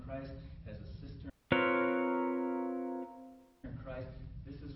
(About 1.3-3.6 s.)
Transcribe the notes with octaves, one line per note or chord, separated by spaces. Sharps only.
C4 F4 A#4 B4 C#5